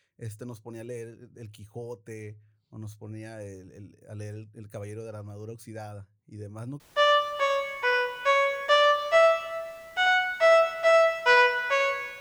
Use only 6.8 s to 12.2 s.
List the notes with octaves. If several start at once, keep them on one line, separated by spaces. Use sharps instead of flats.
D5
C#5
B4
C#5
D5
E5
F#5
E5
E5
B4
C#5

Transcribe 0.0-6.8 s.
Este, nos ponía a leer El Quijote o nos ponía a leer el, Caballero de la Armadura Oxidada y demás, ¿no?